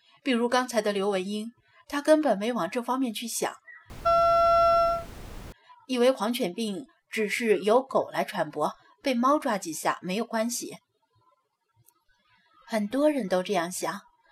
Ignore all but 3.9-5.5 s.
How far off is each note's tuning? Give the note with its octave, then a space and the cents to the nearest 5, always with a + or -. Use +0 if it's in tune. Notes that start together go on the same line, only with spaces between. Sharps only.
E5 +45